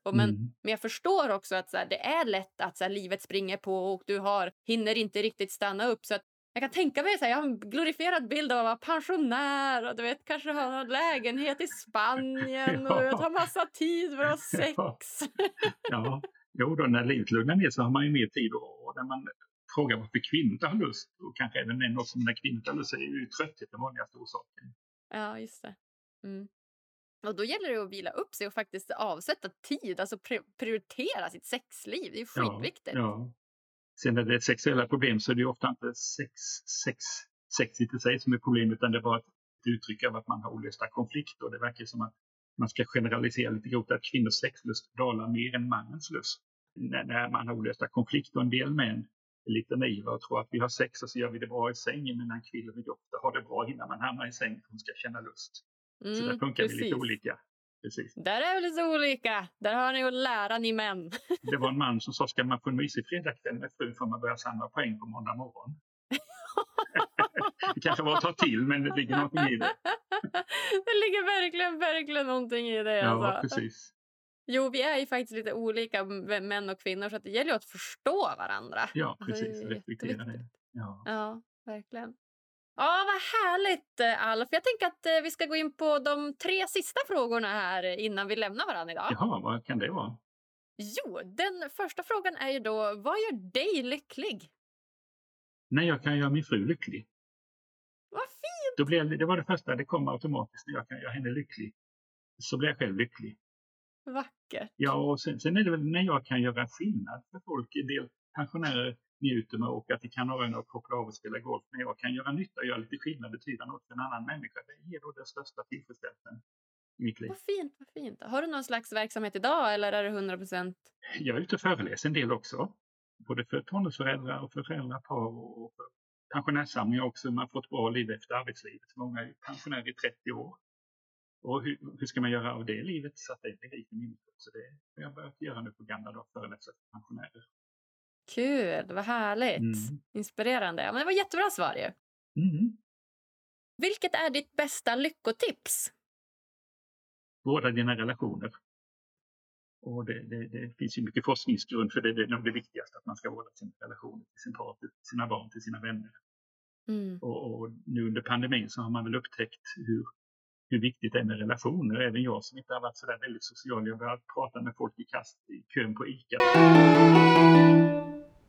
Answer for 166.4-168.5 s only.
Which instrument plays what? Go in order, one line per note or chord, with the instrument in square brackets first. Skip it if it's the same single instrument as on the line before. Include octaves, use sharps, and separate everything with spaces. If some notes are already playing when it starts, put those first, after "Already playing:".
Already playing: [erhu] F#4 [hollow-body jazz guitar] B4
[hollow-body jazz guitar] E3
[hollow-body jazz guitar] D4 [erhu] A4
[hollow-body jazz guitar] E3
[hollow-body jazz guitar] F#4 [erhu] B4
[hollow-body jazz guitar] E3
D4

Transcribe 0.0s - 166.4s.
Och men, mm. men jag förstår också att så här, det är lätt att så här, livet springer på och du har, hinner inte riktigt stanna upp. Så att jag kan tänka mig så här, jag har en glorifierad bild av att vara pensionär och du vet, kanske ha en lägenhet i Spanien och vet, ha massa tid för att ha sex. ja. Jo, då, när livet lugnar ner så har man ju mer tid och, och när man frågar varför kvinnor har lust och kanske även män också, när kvinnor har lust är ju trötthet den vanligaste orsaken. Ja, just det. Mm. Och då gäller det att vila upp sig och faktiskt avsätta tid, alltså pri- prioritera sitt sexliv. Det är skitviktigt. Ja, ja. Sen när det är sexuella problem så är det ofta inte sex, sex, sexigt i sig som är problem utan det är bara ett uttryck av att man har olösta konflikter. Det verkar som att man ska generalisera lite grovt att kvinnors sexlust dalar mer än mannens lust. När, när man har olösta konflikter. En del män är lite naiva och tror att vi har sex och så gör vi det bra i sängen medan kvinnor vill ofta ha det bra innan man hamnar i sängen för att de ska känna lust. så där Mm, funkar vi precis. lite olika. Precis. Där är vi lite olika. Där har ni att lära, ni män. Det var en man som sa, ska man få en mysig fredagkväll med frun får man börja samla poäng på måndag morgon. det kanske var att ta till, men det ligger någonting i det. det ligger verkligen, verkligen någonting i det. Ja, alltså. precis. Jo, vi är ju faktiskt lite olika män och kvinnor så det gäller att förstå varandra. Ja, Alltså, det precis. är Reflektera det. Ja. Ja, verkligen. Ja, vad härligt eh, Alf. Jag tänker att eh, vi ska gå in på de tre sista frågorna här innan vi lämnar varandra idag. Jaha, vad kan det vara? Jo, den första frågan är ju då, vad gör dig lycklig? När jag kan göra min fru lycklig. Vad fint! Då blir det var det första, det kom automatiskt. När jag kan göra henne lycklig så blir jag själv lycklig. Vackert. Ja, och sen, sen är det väl när jag kan göra skillnad för folk. En del pensionärer njuter med att åka till Kanarieöarna och koppla av och spela golf. När jag kan göra nytta och göra lite skillnad, betyda något för en annan människa. Det ger då den största tillfredsställelsen i mitt liv. Vad fint, vad fint. Har du någon slags verksamhet idag eller är det 100 procent? Jag är ute och föreläser en del också. Både för tonårsföräldrar och för föräldrapar och för pensionärssamlingar också. Man har fått bra liv efter arbetslivet. Många är pensionärer i 30 år. Och hur, hur ska man göra av det livet så att det blir riktigt meningsfullt? Så det har jag börjat göra nu på gamla dagar, föreläsa för pensionärer. Kul, vad härligt. Mm. Inspirerande. Ja, men det var jättebra svar ju. Mm. Vilket är ditt bästa lyckotips? Vårda dina relationer. Och det, det, det finns ju mycket forskningsgrund för det. Det är nog det viktigaste, att man ska vårda sina relationer till sin partner, till sina barn, till sina vänner. Mm. Och, och nu under pandemin så har man väl upptäckt hur, hur viktigt det är med relationer. Även jag som inte har varit så där väldigt social. Jag har börjat prata med folk i kast i kön på ICA.